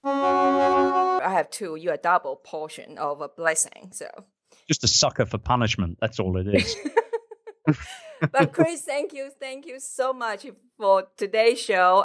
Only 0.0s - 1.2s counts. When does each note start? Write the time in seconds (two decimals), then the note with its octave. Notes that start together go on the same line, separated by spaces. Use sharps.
0.05 C#4
0.22 F#4
0.41 C#4
0.59 F#4
0.77 F#4
0.94 F#4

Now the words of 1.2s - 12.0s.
I have two. You are a double portion of a blessing. So, Just a sucker for punishment. That's all it is. but Chris, thank you, thank you so much for today's show.